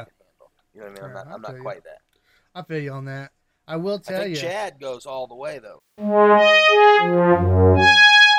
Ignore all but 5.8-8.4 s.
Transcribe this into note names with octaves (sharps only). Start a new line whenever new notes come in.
G#3
D#5
G#4
F3
F#2
G#5